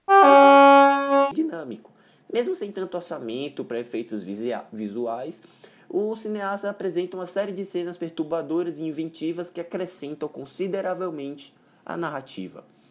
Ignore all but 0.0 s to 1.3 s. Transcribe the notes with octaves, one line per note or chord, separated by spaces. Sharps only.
G4
C#4
C#4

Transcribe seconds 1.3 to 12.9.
dinâmico. Mesmo sem tanto orçamento para efeitos visuais, o cineasta apresenta uma série de cenas perturbadoras e inventivas que acrescentam consideravelmente a narrativa.